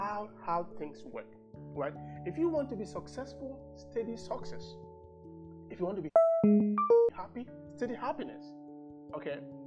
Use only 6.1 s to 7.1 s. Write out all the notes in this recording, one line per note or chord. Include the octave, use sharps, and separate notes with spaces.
E5
G#3
G#3
D6
A#4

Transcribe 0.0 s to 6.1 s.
out how things work. Right? If you want to be successful, study success. If you want to be